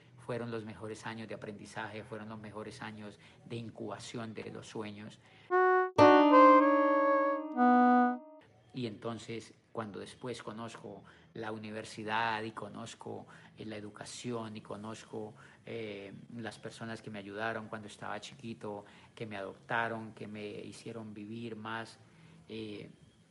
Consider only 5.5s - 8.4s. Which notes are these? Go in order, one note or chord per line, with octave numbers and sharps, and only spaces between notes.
F#4
D4 D#4 F#4
C5
C#5
B3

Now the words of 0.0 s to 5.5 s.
Fueron los mejores años de aprendizaje, fueron los mejores años de incubación de los sueños.